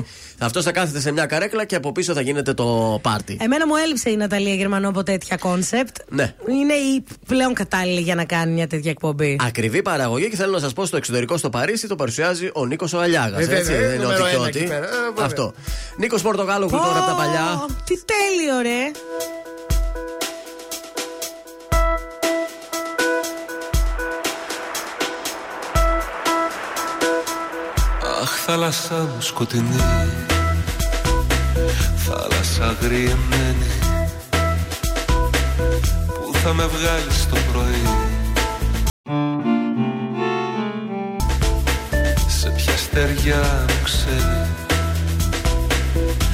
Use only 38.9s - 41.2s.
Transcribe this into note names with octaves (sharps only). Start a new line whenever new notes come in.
D3
A#3 D4 F4
C3 A3
F4 F#4 A4
G#3 A3
G3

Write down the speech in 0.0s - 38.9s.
εκεί. Αυτό θα κάθεται σε μια καρέκλα και από πίσω θα γίνεται το πάρτι. Εμένα μου έλειψε η Ναταλία Γερμανού από τέτοια concept. Ναι. Είναι η πλέον κατάλληλη για να κάνει μια τέτοια εκπομπή. Ακριβή παραγωγή και θέλω να σας πω στο εξωτερικό στο Παρίσι το παρουσιάζει ο Νίκος ο Αλιάγας. Ε, έτσι, βέβαια, δεν είναι νούμερο ό,τι και ένα ό,τι. εκεί πέρα. Ε, βέβαια. Αυτό. Νίκος Πορτοκάλογλου που τώρα από τα παλιά. Ω, Τι τέλειο, ρε. Αχ θάλασσά μου σκοτεινή Θάλασσα αγριεμένη Πού θα με βγάλεις το πρωί.